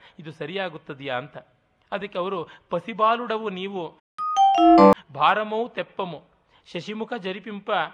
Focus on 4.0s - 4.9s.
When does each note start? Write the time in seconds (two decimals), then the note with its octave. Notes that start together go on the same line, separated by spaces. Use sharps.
4.18 D#6
4.37 G5
4.55 E4 F5
4.78 G3 D4 B4 D5 A5 C6